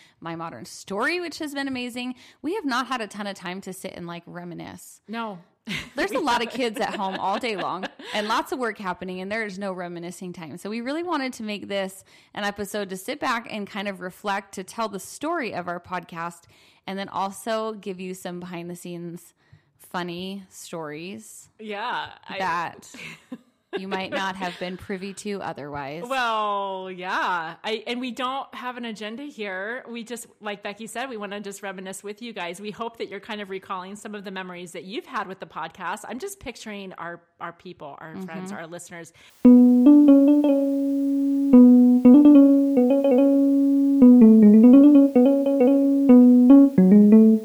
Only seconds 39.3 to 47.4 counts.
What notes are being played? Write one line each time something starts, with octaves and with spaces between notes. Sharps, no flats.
B3
D4
C#4
D4
D4
C#4
B3
B3
D4
D4
C#4
B3
C#4
C#4
B3
C#4
B3
A3
G#3
A3
B3
C#4
D4
C#4
B3
C#4
C#4
B3
C#4
B3
C#4
F#3
G#3
A3